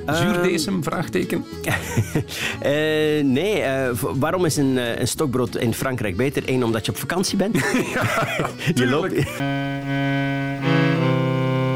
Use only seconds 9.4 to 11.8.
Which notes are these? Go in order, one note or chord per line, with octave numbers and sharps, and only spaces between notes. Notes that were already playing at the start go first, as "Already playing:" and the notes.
Already playing: C#3
C#3
C#3 E3
C3